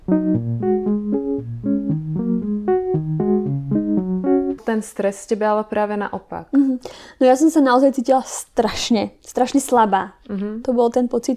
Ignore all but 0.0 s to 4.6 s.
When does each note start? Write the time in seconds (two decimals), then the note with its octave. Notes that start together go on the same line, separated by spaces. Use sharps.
0.08 F#3 D#4
0.35 A#2
0.60 G#3 F#4
0.86 G#3
1.12 C#4 G#4
1.38 A#2
1.64 G#3 C#4
1.89 D#3
2.16 F#3 A#3
2.42 G#3
2.68 F#4
2.94 D#3
3.20 G#3 F#4
3.46 C#3
3.71 G#3 D#4
3.97 F#3
4.24 C#4 F#4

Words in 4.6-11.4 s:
ten stres z teba, ale práve naopak. No ja som sa naozaj cítila strašne, strašne slabá. To bol ten pocit